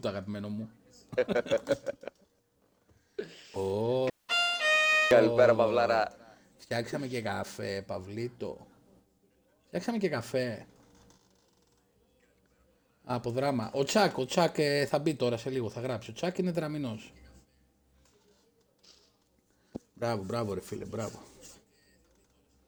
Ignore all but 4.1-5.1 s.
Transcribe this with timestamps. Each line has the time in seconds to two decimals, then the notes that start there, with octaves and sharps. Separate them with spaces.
4.29 F5
4.61 D#5